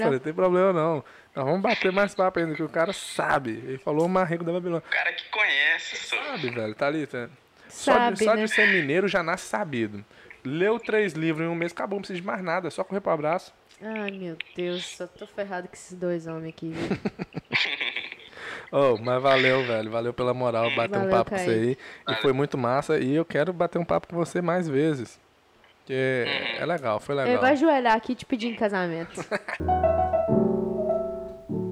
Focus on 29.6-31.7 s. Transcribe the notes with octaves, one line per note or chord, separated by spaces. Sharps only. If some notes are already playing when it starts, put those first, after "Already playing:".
Already playing: E2 D#3 F#3
F#5
E5
F#5
E5
C2 C3 F#3 A3
D#5
E5
A2 F#3 A3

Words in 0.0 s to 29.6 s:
melhor. não tem problema não. Nós vamos bater mais papo ainda, que o cara sabe. Ele falou o Marrego da Babilônia. O cara que conhece, só. Sabe, velho, Thalita? Só, Sabe, de, só né? de ser mineiro já nasce sabido. Leu três livros em um mês, acabou, não precisa de mais nada, é só correr pro abraço. Ai, meu Deus, só tô ferrado com esses dois homens aqui. Oh, mas valeu, velho. Valeu pela moral, bater um Valeu, papo com você aí. E foi muito massa. E eu quero bater um papo com você mais vezes. Que é, é legal, foi Ele legal. vai ajoelhar aqui e te pedir em casamento.